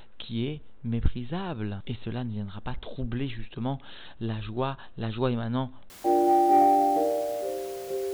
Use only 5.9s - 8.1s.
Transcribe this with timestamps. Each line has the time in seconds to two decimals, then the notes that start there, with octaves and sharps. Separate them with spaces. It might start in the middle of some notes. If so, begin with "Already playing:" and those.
6.04 D4 F4 A#4 D5 G5
6.27 G5
6.49 D4 G4 D5 G5
6.61 F5
6.65 G5
6.81 F5
6.95 D#4 A#4 D5 F5
7.42 G4 C5
7.88 G4 C5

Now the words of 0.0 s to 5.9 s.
qui est méprisable, et cela ne viendra pas troubler justement la joie, la joie émanant